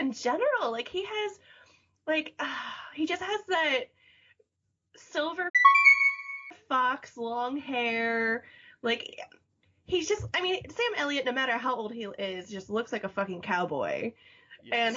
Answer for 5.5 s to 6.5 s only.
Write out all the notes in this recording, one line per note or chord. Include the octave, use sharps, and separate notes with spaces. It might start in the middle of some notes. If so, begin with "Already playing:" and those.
B6
C#6
D7
C#7